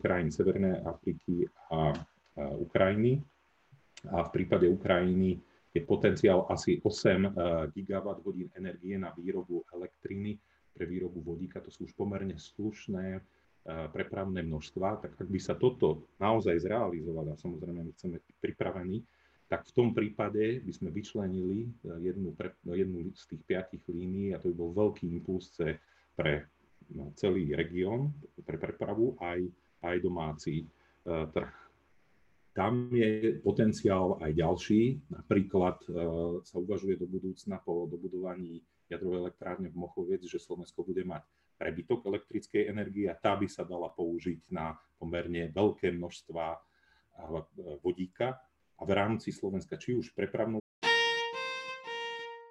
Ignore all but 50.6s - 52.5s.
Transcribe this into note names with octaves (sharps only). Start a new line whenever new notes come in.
A#4
C5
A#4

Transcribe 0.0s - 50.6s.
krajín Severnej Afriky a Ukrajiny. A v prípade Ukrajiny je potenciál asi 8 GW hodín energie na výrobu elektriny pre výrobu vodíka. To sú už pomerne slušné prepravné množstva. Tak ak by sa toto naozaj zrealizovalo, a samozrejme my chceme byť pripravení, tak v tom prípade by sme vyčlenili eh, jednu, pre, jednu z tých piatich línií a to by bol veľký impuls pre no, celý región, pre prepravu aj, aj domáci uh, trh. Tam je potenciál aj ďalší. Napríklad uh, sa uvažuje do budúcna po dobudovaní jadrovej elektrárne v Mochovec, že Slovensko bude mať prebytok elektrickej energie a tá by sa dala použiť na pomerne veľké množstva vodíka, a v rámci Slovenska, či už prepravnou